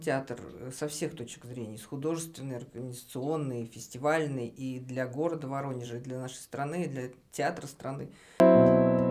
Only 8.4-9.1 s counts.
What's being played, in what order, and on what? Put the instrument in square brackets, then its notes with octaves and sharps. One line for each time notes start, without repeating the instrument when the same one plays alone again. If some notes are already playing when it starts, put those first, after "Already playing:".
Already playing: [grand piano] F#3 C4 E4
B2